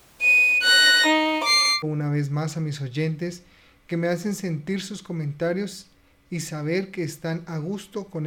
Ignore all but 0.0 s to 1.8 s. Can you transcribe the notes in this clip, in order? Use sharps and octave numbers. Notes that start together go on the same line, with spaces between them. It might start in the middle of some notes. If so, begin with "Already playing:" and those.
D#7
F#6 A#6
D#4
D6 C7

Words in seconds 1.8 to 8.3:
una vez más a mis oyentes que me hacen sentir sus comentarios y saber que están a gusto con